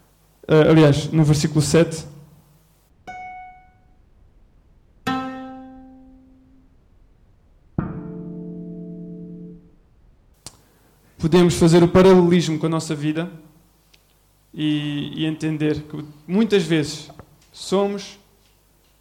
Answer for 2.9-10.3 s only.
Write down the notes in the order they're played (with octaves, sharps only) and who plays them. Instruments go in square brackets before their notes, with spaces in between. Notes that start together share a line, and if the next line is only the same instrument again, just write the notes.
[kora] F#5
[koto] C4
[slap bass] D3 E3 F3 A3